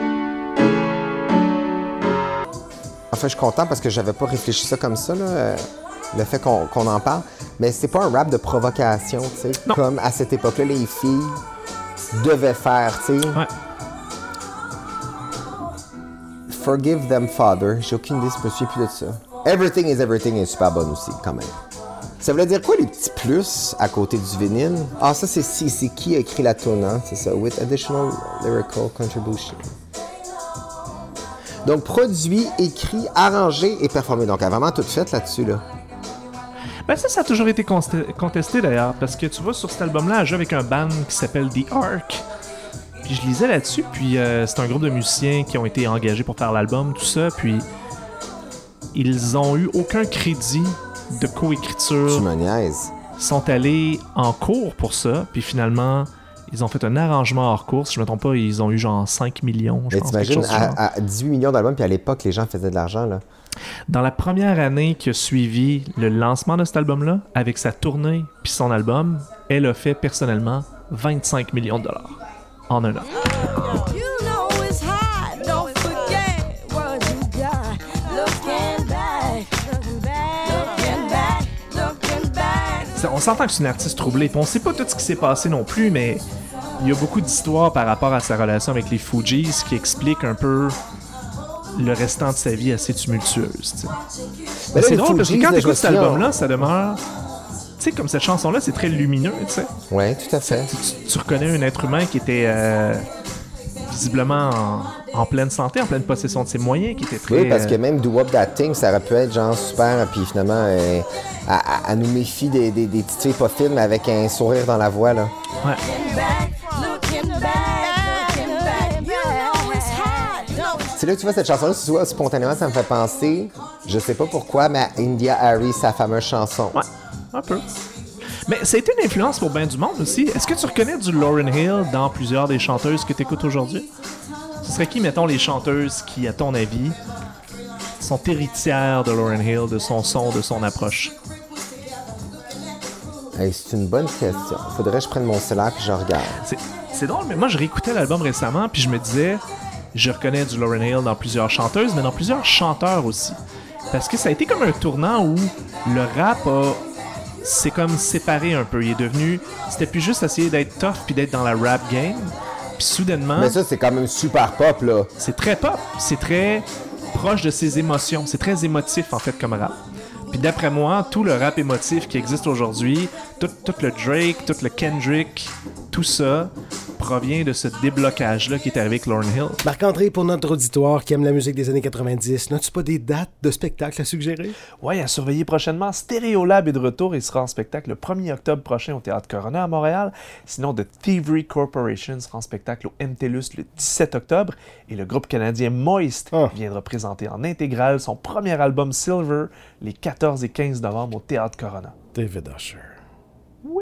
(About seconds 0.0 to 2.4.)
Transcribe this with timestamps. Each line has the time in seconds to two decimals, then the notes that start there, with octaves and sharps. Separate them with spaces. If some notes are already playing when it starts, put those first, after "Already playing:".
Already playing: A3 D4 F#4
0.56 C#3 E3 A3 C#4
1.29 F#3 A3 D4
2.02 F#2 C#3 F#3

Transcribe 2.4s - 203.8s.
en fait, je suis content parce que j'avais pas réfléchi ça comme ça, là, euh, le fait qu'on en parle. Mais c'est pas un rap de provocation, tu sais. Comme à cette époque-là, les filles devaient faire, tu sais. Ouais. Forgive them, Father. J'ai aucune idée, je me souviens plus de ça. Everything is Everything est super bonne aussi, quand même. Ça voulait dire quoi les petits plus à côté du vinyle? Ah, ça, c'est si, c'est qui a écrit la tune, hein? C'est ça. With additional lyrical contribution. Donc, produit, écrit, arrangé et performé. Donc, elle a vraiment tout fait là-dessus, là. Ben ça, ça a toujours été contesté d'ailleurs, parce que tu vois, sur cet album-là, elle joue avec un band qui s'appelle The Ark. Puis je lisais là-dessus, puis euh, c'est un groupe de musiciens qui ont été engagés pour faire l'album, tout ça, puis ils ont eu aucun crédit de Tu coécriture, me niaises. sont allés en cours pour ça, puis finalement, Ils ont fait un arrangement hors course. Je me trompe pas, ils ont eu genre 5 millions. Je Mais pense, t'imagines, à, à 18 millions d'albums, puis à l'époque, les gens faisaient de l'argent, là. Dans la première année qui a suivi le lancement de cet album-là, avec sa tournée puis son album, elle a fait personnellement 25 millions de dollars en un an. On s'entend que c'est une artiste troublée, puis on sait pas tout ce qui s'est passé non plus, mais il y a beaucoup d'histoires par rapport à sa relation avec les Fujis qui expliquent un peu le restant de sa vie assez tumultueuse. c'est drôle parce que quand t'écoutes cet album-là, ça demeure. Tu sais, comme cette chanson-là, c'est très lumineux, tu sais. Ouais, tout à fait. tu, tu reconnais un être humain qui était euh, visiblement en, en pleine santé, en pleine possession de ses moyens, qui était très. Oui, parce que même Do Up That Thing, ça aurait pu être genre super, puis finalement, euh, elle nous méfie des, des, filles pas avec un sourire dans la voix, là. ouais. C'est là que tu vois cette chanson-là, tu vois, spontanément, ça me fait penser, je sais pas pourquoi, mais à India Harry, sa fameuse chanson. Ouais, un peu. Mais ça a été une influence pour bien du monde aussi. Est-ce que tu reconnais du Lauryn Hill dans plusieurs des chanteuses que tu écoutes aujourd'hui? Ce serait qui, mettons, les chanteuses qui, à ton avis, sont héritières de Lauryn Hill, de son son, de son approche? Hey, c'est une bonne question. Faudrait que je prenne mon cellulaire et je regarde. C'est- C'est drôle, mais moi, je réécoutais l'album récemment, puis je me disais, je reconnais du Lauryn Hill dans plusieurs chanteuses, mais dans plusieurs chanteurs aussi. Parce que ça a été comme un tournant où le rap a. C'est comme séparé un peu. Il est devenu. C'était plus juste essayer d'être tough puis d'être dans la rap game. Puis soudainement, Mais ça, c'est quand même super pop, là. c'est très pop. C'est très proche de ses émotions. C'est très émotif, en fait, comme rap. Puis d'après moi, tout le rap émotif qui existe aujourd'hui, tout, tout le Drake, tout le Kendrick, tout ça provient de ce déblocage-là qui est arrivé avec Lauryn Hill. Marc-André, pour notre auditoire qui aime la musique des années 90, n'as-tu pas des dates de spectacles à suggérer? Ouais, à surveiller prochainement. Stereolab est de retour et sera en spectacle le 1er octobre prochain au Théâtre Corona à Montréal. Sinon, The Thievery Corporation sera en spectacle au MTLUS le 17 octobre. Et le groupe canadien Moist Ah. viendra présenter en intégrale son premier album Silver les 14 et 15 novembre au Théâtre Corona. David Usher.